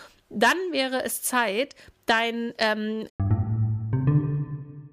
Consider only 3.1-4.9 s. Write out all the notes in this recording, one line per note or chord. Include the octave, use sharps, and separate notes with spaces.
G2
A2
C3
D3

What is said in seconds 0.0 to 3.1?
dann wäre es Zeit, dein ähm,